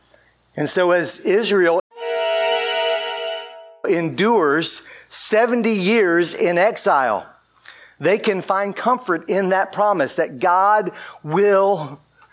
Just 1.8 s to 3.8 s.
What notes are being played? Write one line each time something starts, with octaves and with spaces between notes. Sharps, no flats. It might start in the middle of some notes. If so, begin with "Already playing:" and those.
G#4 A#4 E5 F#5 F6 F#6